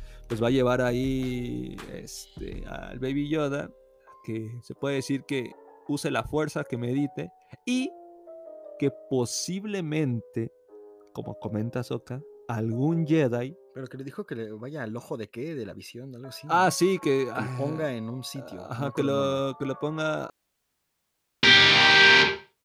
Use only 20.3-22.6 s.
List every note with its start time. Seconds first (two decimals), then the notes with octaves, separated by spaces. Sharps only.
21.44 G4 A#4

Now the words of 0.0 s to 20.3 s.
pues va a llevar ahí este, al Baby Yoda, que se puede decir que use la fuerza, que medite, y que posiblemente, como comenta Soka, algún Jedi. Pero que le dijo que le vaya al ojo de qué, de la visión, algo así. Ah, sí, que. Que lo ah, ponga en un sitio. Ajá, que lo, que lo ponga.